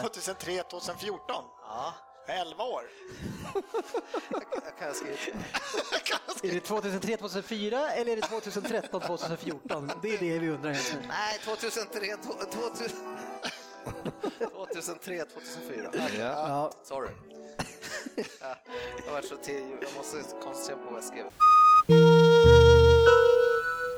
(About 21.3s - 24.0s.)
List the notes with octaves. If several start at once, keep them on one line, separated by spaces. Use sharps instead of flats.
D#6
E3 A#4 A#5
D#2 B2
B4 E6 F#6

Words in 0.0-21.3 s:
2003, 2014. Ja, 11 år. jag kan skriva till. Är det 2003, 2004 eller är det 2013, 2014? Det är det vi undrar just nu. Nej, 2003, to- 2000 2003, 2004. Ja. Ja, Sorry. Ja, jag, var så till, jag måste koncentrera på vad jag skrev.